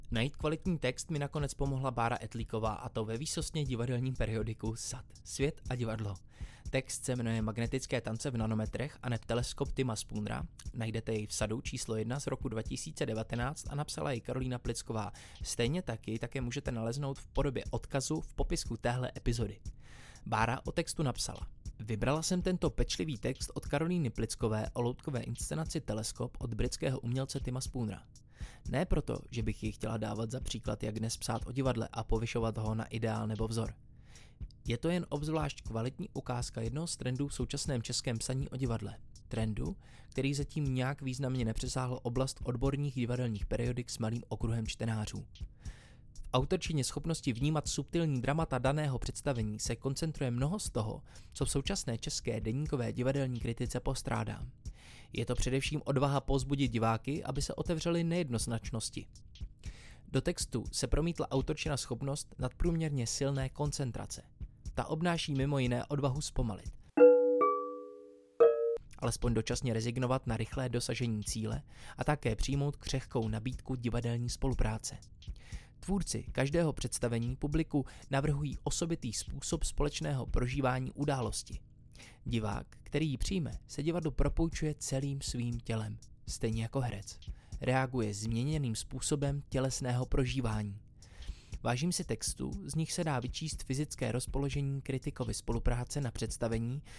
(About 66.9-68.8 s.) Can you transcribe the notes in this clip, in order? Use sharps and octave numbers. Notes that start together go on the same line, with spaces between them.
D4 B4
G#4
A#4 D5